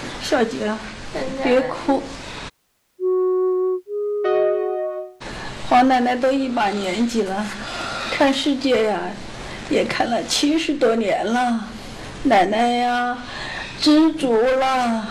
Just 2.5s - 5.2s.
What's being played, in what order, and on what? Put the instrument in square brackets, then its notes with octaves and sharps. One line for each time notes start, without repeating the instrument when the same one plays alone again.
[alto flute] F#4
G#4
[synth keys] F#4 D#5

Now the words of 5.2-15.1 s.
黄奶奶都一把年纪了，看世界呀，也看了七十多年了，奶奶呀，知足了。